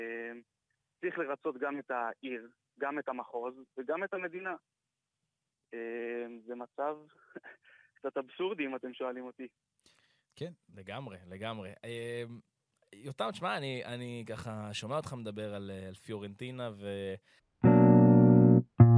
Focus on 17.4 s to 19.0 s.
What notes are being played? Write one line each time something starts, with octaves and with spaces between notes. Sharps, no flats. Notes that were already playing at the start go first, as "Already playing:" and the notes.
B2 F#3 A#3 D4
A#2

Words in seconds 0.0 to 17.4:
צריך לרצות גם את העיר, גם את המחוז וגם את המדינה. זה מצב קצת אבסורדי אם אתם שואלים אותי. כן, לגמרי, לגמרי. יותם, תשמע, אני, אני ככה שומע אותך מדבר על, על פיורנטינה